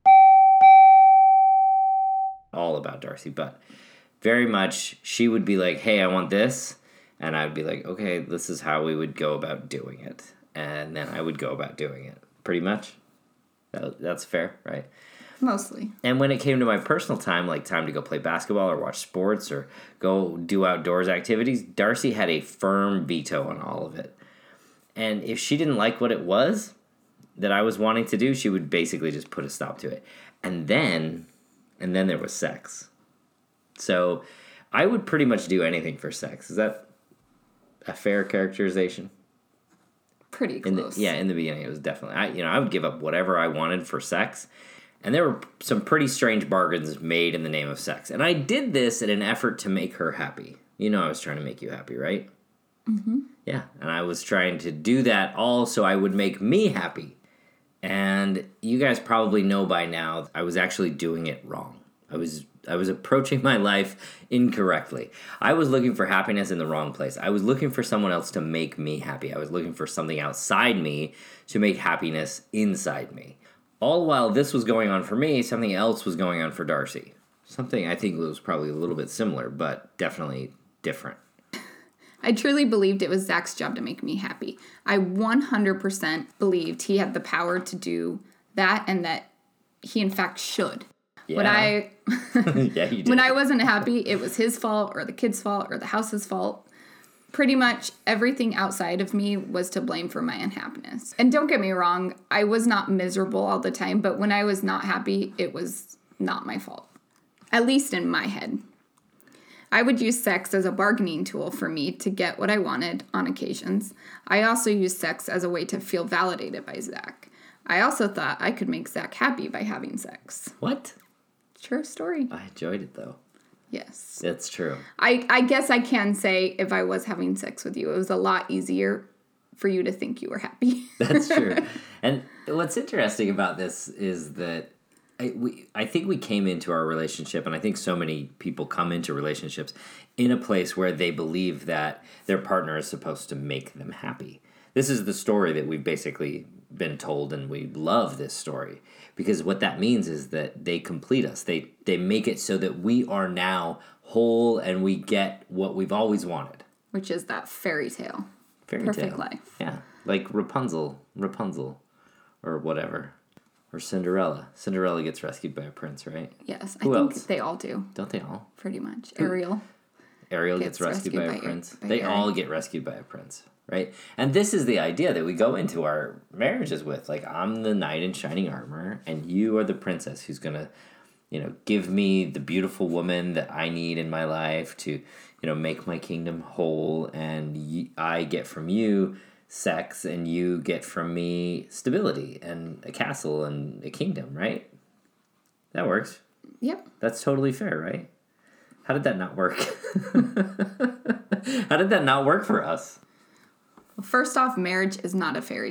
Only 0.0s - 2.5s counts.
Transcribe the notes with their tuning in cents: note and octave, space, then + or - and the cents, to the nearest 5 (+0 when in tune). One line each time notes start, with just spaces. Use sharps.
G5 -30
G5 -30